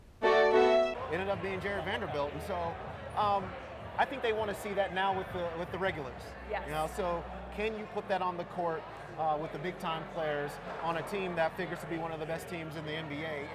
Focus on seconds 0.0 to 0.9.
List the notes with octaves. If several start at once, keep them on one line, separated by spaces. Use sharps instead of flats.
A3 F#4 A4 D5
B3 F#4 A4 E5